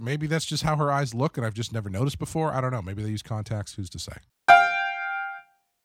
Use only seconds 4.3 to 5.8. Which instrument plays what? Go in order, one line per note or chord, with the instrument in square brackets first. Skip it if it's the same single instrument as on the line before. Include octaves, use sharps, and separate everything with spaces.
[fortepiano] F5 G5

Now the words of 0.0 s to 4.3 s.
Maybe that's just how her eyes look, and I've just never noticed before. I don't know. Maybe they use contacts. Who's to say?